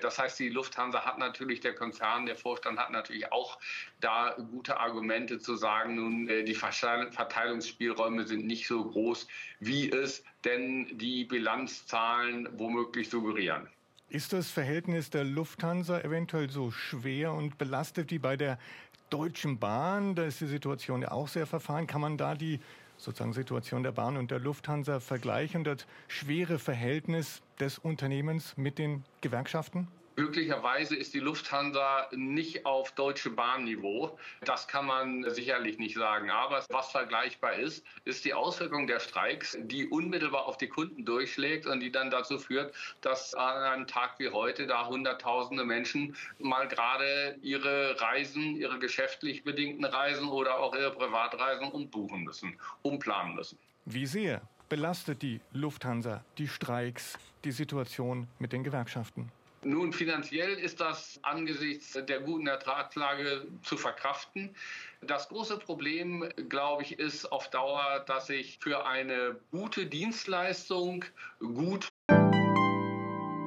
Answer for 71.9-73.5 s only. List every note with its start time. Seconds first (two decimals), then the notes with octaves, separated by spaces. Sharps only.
72.09 A2 E3 G3 D4 G5
72.33 B5
72.56 C6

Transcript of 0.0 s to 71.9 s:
Das heißt, die Lufthansa hat natürlich, der Konzern, der Vorstand hat natürlich auch da gute Argumente zu sagen, nun, äh, die Verteilungsspielräume sind nicht nicht so groß, wie es denn die Bilanzzahlen womöglich suggerieren. Ist das Verhältnis der Lufthansa eventuell so schwer und belastet wie bei der Deutschen Bahn? Da ist die Situation ja auch sehr verfahren. Kann man da die sozusagen Situation der Bahn und der Lufthansa vergleichen, das schwere Verhältnis des Unternehmens mit den Gewerkschaften? Glücklicherweise ist die Lufthansa nicht auf Deutsche Bahnniveau. Das kann man sicherlich nicht sagen. Aber was vergleichbar ist, ist die Auswirkung der Streiks, die unmittelbar auf die Kunden durchschlägt und die dann dazu führt, dass an einem Tag wie heute da Hunderttausende Menschen mal gerade ihre Reisen, ihre geschäftlich bedingten Reisen oder auch ihre Privatreisen umbuchen müssen, umplanen müssen. Wie sehr belastet die Lufthansa die Streiks, die Situation mit den Gewerkschaften? Nun, finanziell ist das angesichts der guten Ertragslage zu verkraften. Das große Problem, glaube ich, ist auf Dauer, dass ich für eine gute Dienstleistung gut